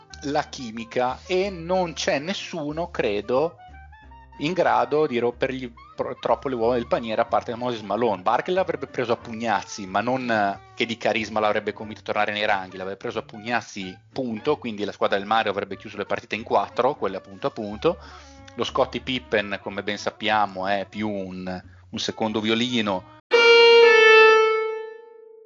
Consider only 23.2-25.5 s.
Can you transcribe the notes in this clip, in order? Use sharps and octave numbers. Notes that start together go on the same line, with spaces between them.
A#4
A4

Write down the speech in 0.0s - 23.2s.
la chimica e non c'è nessuno, credo, in grado di rompergli troppo le uova del paniere a parte Moses Malone. Barkley l'avrebbe preso a pugnazzi, ma non eh, che di carisma l'avrebbe convinto a tornare nei ranghi, l'avrebbe preso a pugnazzi punto, quindi la squadra del Mario avrebbe chiuso le partite in quattro, quelle appunto a punto. Lo Scottie Pippen, come ben sappiamo, è più un, un secondo violino,